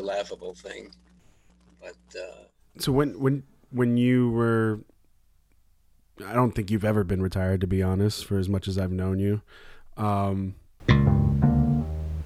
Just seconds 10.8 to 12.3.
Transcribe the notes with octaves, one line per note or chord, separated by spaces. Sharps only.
C#2 A#2
E1 G2
D2 D3 A#3
D#2